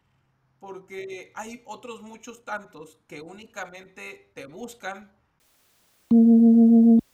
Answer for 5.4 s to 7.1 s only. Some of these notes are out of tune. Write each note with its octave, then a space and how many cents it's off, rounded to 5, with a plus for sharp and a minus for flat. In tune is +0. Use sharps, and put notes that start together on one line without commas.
A#3 -25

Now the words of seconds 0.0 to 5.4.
Porque hay otros muchos tantos que únicamente te buscan,